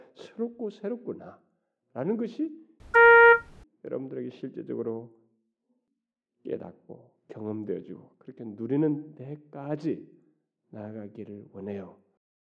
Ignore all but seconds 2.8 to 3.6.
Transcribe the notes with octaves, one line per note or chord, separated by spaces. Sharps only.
A#4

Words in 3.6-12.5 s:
여러분들에게 실제적으로 깨닫고 경험되어지고 그렇게 누리는 데까지 나아가기를 원해요.